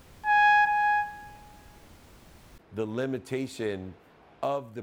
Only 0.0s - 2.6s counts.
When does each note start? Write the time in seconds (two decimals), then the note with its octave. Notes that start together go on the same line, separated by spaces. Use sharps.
0.26 G#5
0.66 G#5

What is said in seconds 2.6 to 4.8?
the limitation of the